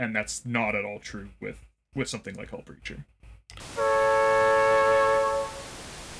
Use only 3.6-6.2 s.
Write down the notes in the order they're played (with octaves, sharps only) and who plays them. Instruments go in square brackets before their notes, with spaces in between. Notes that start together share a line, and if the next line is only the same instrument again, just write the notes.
[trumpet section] A4 C#5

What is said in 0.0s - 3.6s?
and that's not at all true with with something like Hull Breacher.